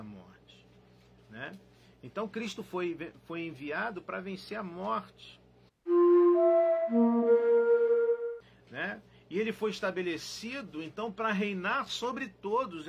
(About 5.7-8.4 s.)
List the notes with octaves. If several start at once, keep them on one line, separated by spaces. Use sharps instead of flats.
F4
E5
A#3
A#4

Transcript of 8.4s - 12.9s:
né? E ele foi estabelecido então para reinar sobre todos,